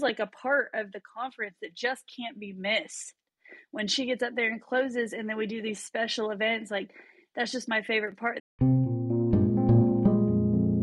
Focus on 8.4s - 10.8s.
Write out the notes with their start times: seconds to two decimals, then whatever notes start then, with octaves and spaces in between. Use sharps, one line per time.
8.61 C3 C4
8.86 A#2
9.10 A#2
9.33 G2 G#3
9.57 C4
9.69 A#2
9.81 A#2
10.05 G3 G#3
10.29 F2
10.53 F2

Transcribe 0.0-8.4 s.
like a part of the conference that just can't be missed when she gets up there and closes and then we do these special events like that's just my favorite part.